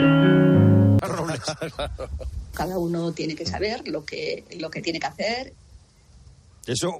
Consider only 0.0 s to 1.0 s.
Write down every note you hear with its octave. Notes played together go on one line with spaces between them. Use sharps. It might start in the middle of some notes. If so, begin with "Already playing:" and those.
Already playing: D#3 C#4
F#3
G#2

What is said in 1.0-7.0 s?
a Robles. Cada uno tiene que saber lo que, lo que tiene que hacer eso,